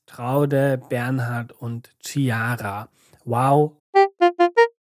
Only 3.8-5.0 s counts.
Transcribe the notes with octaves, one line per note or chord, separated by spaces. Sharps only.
G4
F4
F4
A#4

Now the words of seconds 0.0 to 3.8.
Traude, Bernhard und Chiara. Wow,